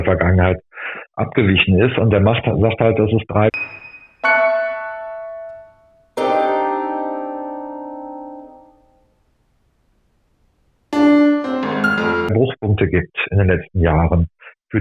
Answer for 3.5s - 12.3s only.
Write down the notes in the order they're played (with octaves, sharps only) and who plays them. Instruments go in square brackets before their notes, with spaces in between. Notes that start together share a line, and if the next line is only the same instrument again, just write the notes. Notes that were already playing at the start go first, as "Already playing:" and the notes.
[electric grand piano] D#7
E5 A5 C#6 F#6 C#7
[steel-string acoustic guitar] C4 D4 D#4 G4 A4
[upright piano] D4
C4
G#1
F6
F2